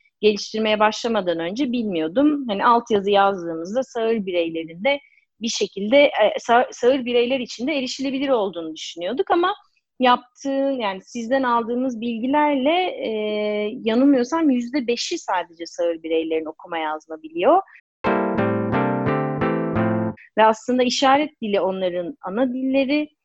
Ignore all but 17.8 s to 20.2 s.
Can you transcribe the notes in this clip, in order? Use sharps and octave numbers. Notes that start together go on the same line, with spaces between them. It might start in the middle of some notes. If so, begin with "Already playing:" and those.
G3 A#3 E4 A4 C5
A2 G3 C4
C3 G3 A#3 D4 A4
D3 A3 C4 G4
E3 A3 C4 G4
A2 F3 A3 C4